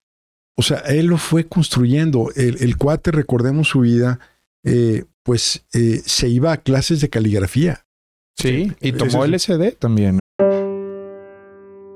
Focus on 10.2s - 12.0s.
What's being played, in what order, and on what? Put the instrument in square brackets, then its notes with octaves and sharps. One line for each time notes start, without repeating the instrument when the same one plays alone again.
[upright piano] G3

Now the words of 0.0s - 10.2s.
O sea, él lo fue construyendo. El, el cuate, recordemos su vida, eh, pues eh, se iba a clases de caligrafía. Sí, y tomó LSD también.